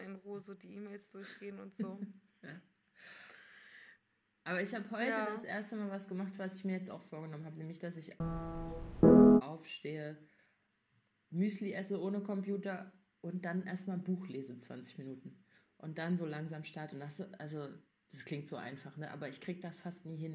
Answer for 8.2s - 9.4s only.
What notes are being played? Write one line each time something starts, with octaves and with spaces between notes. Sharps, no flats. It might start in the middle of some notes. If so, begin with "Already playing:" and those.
Already playing: E3
E3 G#3 B3